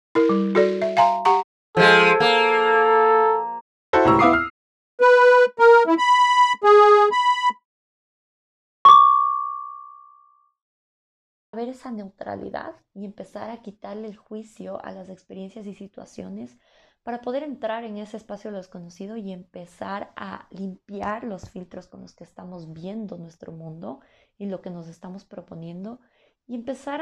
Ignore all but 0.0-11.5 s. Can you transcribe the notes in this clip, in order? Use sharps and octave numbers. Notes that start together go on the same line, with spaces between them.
E4 A#4
G3
F#4 A4 D5
E5
F5 G#5 A#5 C6
G4 F#5 A#5 C#6
F3 G#3 A4
A#3
E4 F#4 A4 C5
C#2 A2 G3 A#5 C#6 E6
B3 E4 F5 D6 D#6 C7
F6
B4
A#4
E4
B5
G#4
B5
C#6 D6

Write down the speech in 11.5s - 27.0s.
ver esa neutralidad y empezar a quitarle el juicio a las experiencias y situaciones para poder entrar en ese espacio de lo desconocido y empezar a limpiar los filtros con los que estamos viendo nuestro mundo y lo que nos estamos proponiendo y empezar